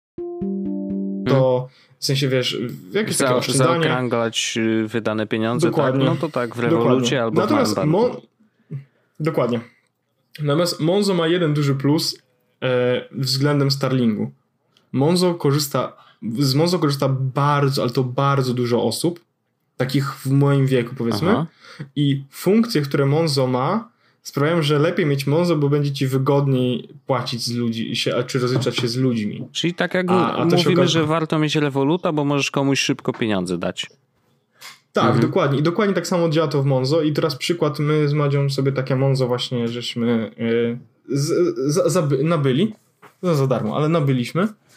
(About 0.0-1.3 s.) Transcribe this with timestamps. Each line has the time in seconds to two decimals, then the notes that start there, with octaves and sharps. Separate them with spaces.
0.18 F4
0.42 G3
0.66 D4
0.90 G3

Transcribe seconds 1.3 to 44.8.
mm -hmm w sensie, wiesz, jakieś Za, takie oszczędzanie. Zaokrąglać y, wydane pieniądze, tak? Dokładnie. tak? No to tak w rewolucie albo Natomiast w. Natomiast Monzo ma jeden duży plus względem Starlingu. Monzo korzysta, z Monzo korzysta bardzo, ale to bardzo dużo osób, takich w moim wieku powiedzmy, Aha. i funkcje, które Monzo ma, sprawiają, że lepiej mieć Monzo, bo będzie ci wygodniej płacić z ludzi, czy rozliczać się z ludźmi. Czyli tak jak a, a mówimy, że warto mieć Revoluta, bo możesz komuś szybko pieniądze dać. Tak, mhm. dokładnie. I dokładnie tak samo działa to w Monzo. I teraz przykład, my z Madzią sobie takie Monzo właśnie żeśmy yy, z, z, z, nabyli. Za, za darmo, ale nabyliśmy.